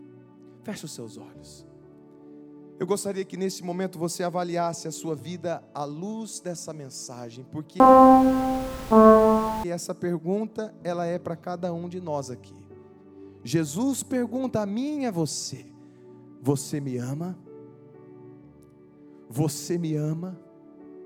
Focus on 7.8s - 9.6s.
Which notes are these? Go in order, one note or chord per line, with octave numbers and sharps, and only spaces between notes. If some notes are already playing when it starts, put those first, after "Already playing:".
Already playing: C4
A3